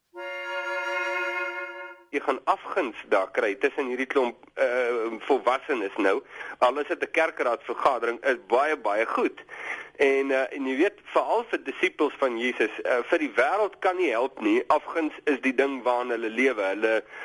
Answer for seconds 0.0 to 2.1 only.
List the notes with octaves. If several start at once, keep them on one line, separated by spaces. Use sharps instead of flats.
F4 C#5 A#5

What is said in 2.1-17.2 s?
jy gaan afguns daar kry tussen hierdie klomp uh, volwassenes nou. Alles het 'n kerkraad vergadering is baie baie goed. En uh, en jy weet veral vir disippels van Jesus, uh, vir die wêreld kan nie help nie. Afguns is die ding waarin hulle lewe. Hulle